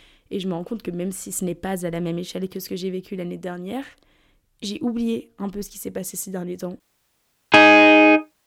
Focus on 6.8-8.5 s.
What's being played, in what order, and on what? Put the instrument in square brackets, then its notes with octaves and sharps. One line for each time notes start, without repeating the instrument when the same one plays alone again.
[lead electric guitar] D#4 G#4